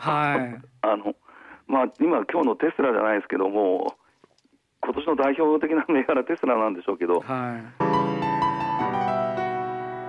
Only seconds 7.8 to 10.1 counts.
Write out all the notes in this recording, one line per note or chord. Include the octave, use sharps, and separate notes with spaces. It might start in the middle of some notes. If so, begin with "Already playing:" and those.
Already playing: C#3 E3 G3 A5
B5
A5
B5
A5
B2 G3 F#5
G5
F#5
E5
F#4